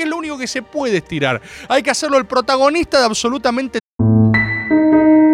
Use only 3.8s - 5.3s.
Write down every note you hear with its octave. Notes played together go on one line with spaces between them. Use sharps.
A2
B6
D#4
D#4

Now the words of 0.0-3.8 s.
es lo único que se puede estirar. Hay que hacerlo el protagonista de absolutamente